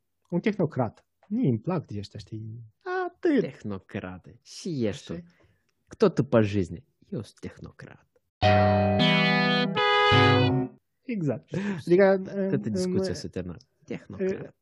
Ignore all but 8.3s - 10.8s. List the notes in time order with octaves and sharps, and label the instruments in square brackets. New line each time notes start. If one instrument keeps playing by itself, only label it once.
[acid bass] G2 [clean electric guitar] G3 D#5 F#5
[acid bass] E3 [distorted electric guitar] B3
[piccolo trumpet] G#4 [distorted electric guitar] B4
[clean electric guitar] C#2 C3 F#4 [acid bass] G#2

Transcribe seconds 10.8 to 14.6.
Exact. Adică, Câte discuții să terminat. Tehnocrat.